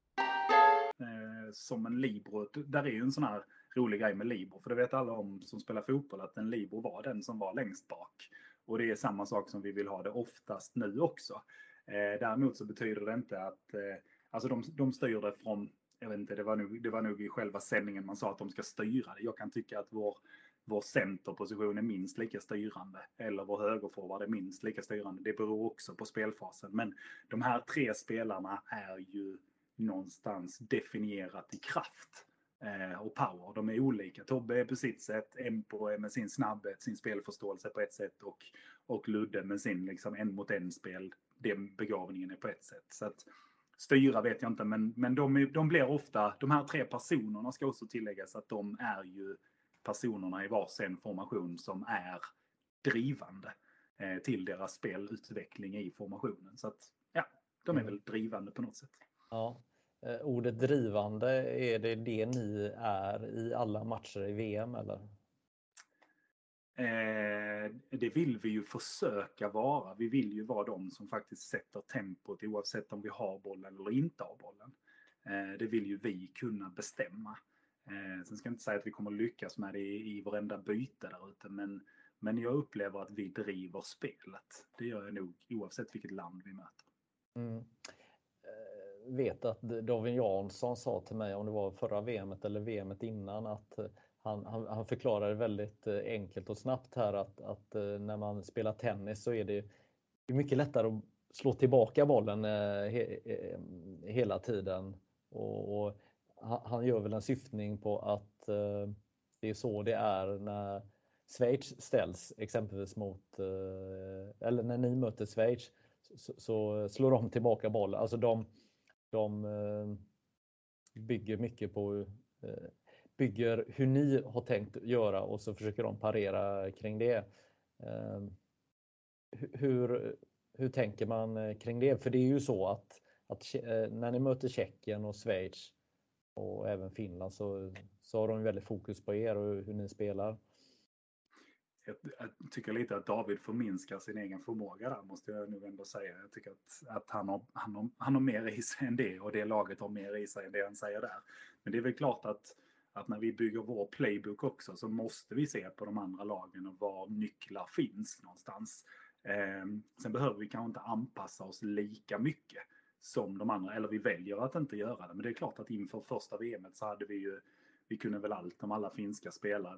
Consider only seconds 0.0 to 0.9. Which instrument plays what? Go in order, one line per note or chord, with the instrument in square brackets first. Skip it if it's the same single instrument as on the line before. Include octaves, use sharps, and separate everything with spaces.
[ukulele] G4 A#5
G#4 A4 C#5 F5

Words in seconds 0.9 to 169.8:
Eh, som en libero. Där är ju en sån här rolig grej med libero. För det vet alla om som spelar fotboll att en libero var den som var längst bak. Och det är samma sak som vi vill ha det oftast nu också. Eh, däremot så betyder det inte att eh, alltså de, de styr det från jag vet inte, det var, nog, det var nog i själva sändningen man sa att de ska styra det. Jag kan tycka att vår, vår centerposition är minst lika styrande. Eller vår högerforward är minst lika styrande. Det beror också på spelfasen. Men de här tre spelarna är ju någonstans definierat i kraft eh, och power. De är olika. Tobbe är på sitt sätt, Empo är med sin snabbhet, sin spelförståelse på ett sätt och, och Ludde med sin liksom en mot en spel. Den begravningen är på ett sätt. Så att, styra vet jag inte, men, men de, de blir ofta, de här tre personerna ska också tilläggas att de är ju personerna i varsin formation som är drivande eh, till deras spelutveckling i formationen. Så att ja, de är mm. väl drivande på något sätt. Ja. Eh, ordet drivande, är det det ni är i alla matcher i VM eller? Eh, det vill vi ju försöka vara. Vi vill ju vara de som faktiskt sätter tempot oavsett om vi har bollen eller inte har bollen. Eh, det vill ju vi kunna bestämma. Eh, sen ska jag inte säga att vi kommer lyckas med det i, i varenda byte där ute, men, men jag upplever att vi driver spelet. Det gör jag nog oavsett vilket land vi möter. Mm. Eh, vet att David Jansson sa till mig, om det var förra VMet eller VMet innan, att eh, han, han, han förklarade väldigt eh, enkelt och snabbt här att, att eh, när man spelar tennis så är det mycket lättare att slå tillbaka bollen eh, he, hela tiden. Och, och, han gör väl en syftning på att det är så det är när Schweiz ställs exempelvis mot, eller när ni möter Schweiz så, så slår de tillbaka bollen. Alltså de, de bygger mycket på bygger hur ni har tänkt göra och så försöker de parera kring det. Ehm, hur, hur tänker man eh, kring det? För det är ju så att, att eh, när ni möter Tjeckien och Schweiz och även Finland så, så har de väldigt fokus på er och hur ni spelar. Jag, jag tycker lite att David förminskar sin egen förmåga där måste jag nog ändå säga. Jag tycker att, att han, har, han, har, han har mer i sig än det och det laget har mer i sig än det han säger där. Men det är väl klart att att när vi bygger vår playbook också så måste vi se på de andra lagen och var nycklar finns någonstans. Eh, sen behöver vi kanske inte anpassa oss lika mycket som de andra, eller vi väljer att inte göra det. Men det är klart att inför första VMet så hade vi ju, vi kunde väl allt om alla finska spelare.